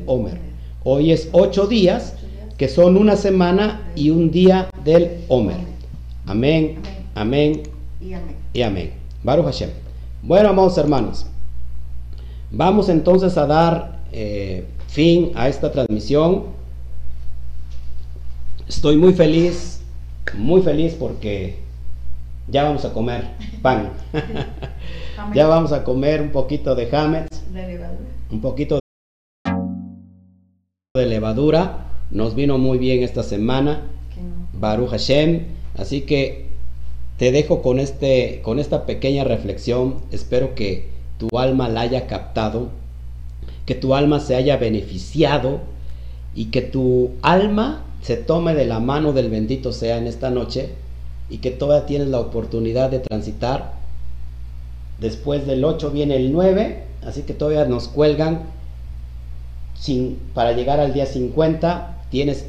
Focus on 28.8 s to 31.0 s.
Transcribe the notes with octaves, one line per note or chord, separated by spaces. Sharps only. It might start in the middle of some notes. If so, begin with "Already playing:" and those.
F#2 F#3 A#3 C4